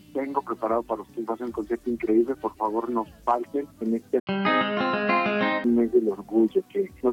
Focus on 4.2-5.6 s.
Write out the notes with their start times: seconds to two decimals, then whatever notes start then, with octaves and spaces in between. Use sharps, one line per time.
4.29 G3
4.45 C4 D#4 G#4
4.61 G#3
4.77 C4 F4
4.93 G#3
5.09 C4 F4
5.26 G#3
5.41 C4 D#4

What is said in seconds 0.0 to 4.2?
tengo preparado para ustedes. Va a un concierto increíble, por favor no falten en este